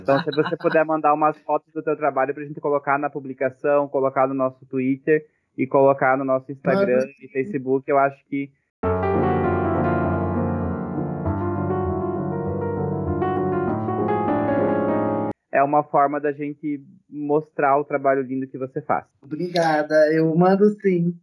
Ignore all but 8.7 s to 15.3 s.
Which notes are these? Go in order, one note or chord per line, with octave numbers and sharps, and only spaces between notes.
F#2 A4
G4
D3 F3 A#3
F#4
F#2 F4
E4
D3 F3 A#3
F4
F#2
D3 F3 A#3
F#2
D3 F3 A#3
G2 E4
F4
D3 F#3 F4
F#4
G2 E4
F4
D3 F#3 F#4
A#4
G2 B4
A#4
D3 F#3 A4
E4
G2 F4
F#4
D3 F#3 F#4
F4
A2 D#4
F#4
F3 G#3
G#4
A2 D4
C#4
F3 G#3
C#4
A2 D#4